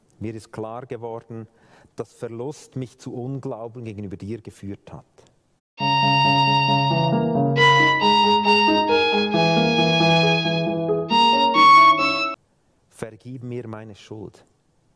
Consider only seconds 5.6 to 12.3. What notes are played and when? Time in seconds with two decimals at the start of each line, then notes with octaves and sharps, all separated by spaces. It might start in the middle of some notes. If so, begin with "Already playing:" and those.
5.80 C#3 A#5
6.03 C#3
6.25 C#3
6.47 C#3
6.68 C#3
6.90 E3
7.12 A#3
7.35 C#3
7.57 A#4 B5
7.79 D#4
8.01 G#3 A#5
8.23 G#3
8.45 G#3 A#5
8.68 D#4
8.89 A#4 G#5
9.12 G#3
9.34 E3 G#5
9.56 A#3
9.78 E3
10.00 E3
10.23 G#4
10.45 E3
10.66 E3
10.89 G#4
11.11 A#3 A#5
11.33 C#4
11.55 D#3 C#6
11.77 E4
11.98 C#4 E6